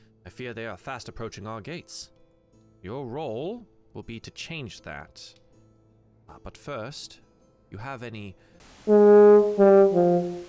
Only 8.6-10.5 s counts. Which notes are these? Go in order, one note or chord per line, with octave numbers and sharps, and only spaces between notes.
G#3
G3
F3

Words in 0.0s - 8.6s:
I fear they are fast approaching our gates. Your role will be to change that. Uh, but first, you have any